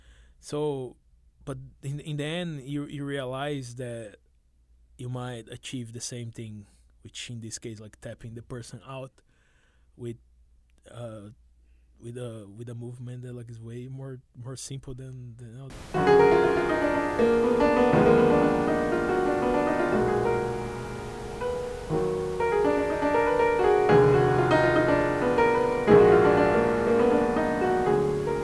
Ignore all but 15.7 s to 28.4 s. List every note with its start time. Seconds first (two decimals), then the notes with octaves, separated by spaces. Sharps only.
15.94 G#1 F#2 D3 F#4
16.07 G#4
16.19 A#4
16.31 F4
16.44 F4
16.57 F4
16.69 D#4
16.82 D4
16.94 D4
17.19 A#3
17.44 B3
17.60 D4
17.76 B3
17.93 D#2 D3 F3 G#3 B3
18.06 A#3
18.18 B3
18.30 D4
18.43 D4
18.67 D#4
18.92 F4
19.09 F#4
19.26 D4
19.42 B3
19.54 D4
19.67 D#4
19.79 F4
19.91 B1 A#2 G#3 F#4
20.08 G#4
20.25 A#4
21.41 B4
21.90 D#2 D#3 F#3
22.40 A#4
22.52 G#4
22.64 D4
22.77 D4
22.90 D#4
23.02 D4
23.14 A#4
23.26 B4
23.39 A#4
23.59 F#4
23.64 G#4
23.89 F1 D#2 D3 G#4
24.14 F#4
24.38 F4
24.51 D#4
24.63 F4
24.76 D#4
24.88 D4
25.22 B3
25.38 A#4
25.54 B4
25.87 A#1 G#2 D#3 G#3 G#4
26.00 F#4
26.12 F4
26.25 D4
26.37 D4
26.54 A#3
26.87 A#3
26.99 B3
27.12 D4
27.36 D#4
27.61 F#4
27.86 D2 D3 F#3 G#4
28.27 A#4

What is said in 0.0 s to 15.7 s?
So but in in the end you you realize that you might achieve the same thing which in this case like tapping the person out with uh with a with a movement that like is way more more simple than, than all